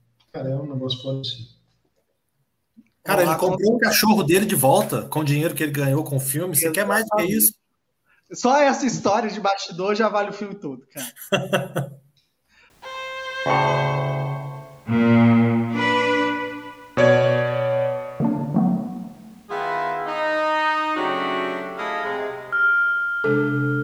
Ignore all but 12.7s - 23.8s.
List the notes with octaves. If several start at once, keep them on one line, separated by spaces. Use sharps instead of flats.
C5
D2 A2 C#3 C#6 C#7
A#2
D4 B4
B2 C#5 D5 G#6
D3 A#3 D4
F#3 A3 B3
D#3 B3 E4 F4 G#4
D#4
C#3 F#3 A3 D4 F#4 G4
A3 E4 G#4 D#5 F5
C3 G#3
F6
C3 G#3 D4 A4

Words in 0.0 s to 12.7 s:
cara é um negócio fora de Cara, ele comprou o cachorro dele de volta com o dinheiro que ele ganhou com o filme. Você quer mais do que isso? Só essa história de bastidor já vale o filme todo, cara.